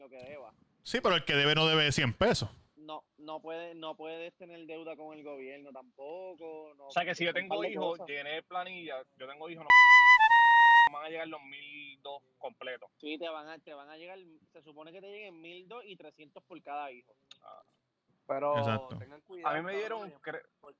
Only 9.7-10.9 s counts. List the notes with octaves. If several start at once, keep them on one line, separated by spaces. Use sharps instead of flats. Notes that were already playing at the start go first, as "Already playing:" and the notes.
Already playing: B5
A5
A#5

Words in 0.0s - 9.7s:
lo que deba. Sí, pero el que debe no debe 100 pesos. No, no puedes, no puedes tener deuda con el gobierno tampoco. No, O sea que si yo tengo hijos, llené planilla, yo tengo hijos, no